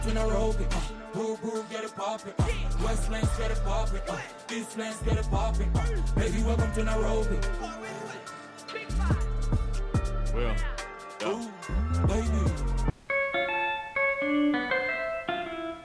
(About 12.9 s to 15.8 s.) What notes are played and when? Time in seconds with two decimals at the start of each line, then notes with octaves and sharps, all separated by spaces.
13.10 C#5
13.34 F4
13.49 A5
13.96 C#5
14.22 D4
14.54 B3
14.71 C5
14.89 E5
15.29 F4
15.46 E4